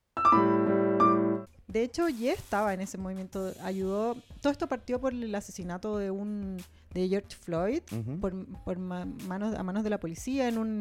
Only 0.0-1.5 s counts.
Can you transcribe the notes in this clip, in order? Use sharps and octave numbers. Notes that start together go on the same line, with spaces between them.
E6
D6
A2 G3 B5
A2 G3
A2 G3 D6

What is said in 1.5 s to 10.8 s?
De hecho, Ye estaba en ese movimiento, ayudó. Todo esto partió por el asesinato de un de George Floyd Ujú. por, por ma- manos, a manos de la policía en un